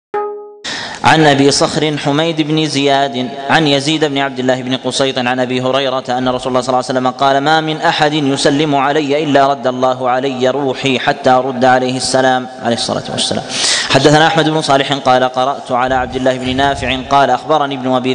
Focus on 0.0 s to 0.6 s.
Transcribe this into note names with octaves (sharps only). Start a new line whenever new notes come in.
G#4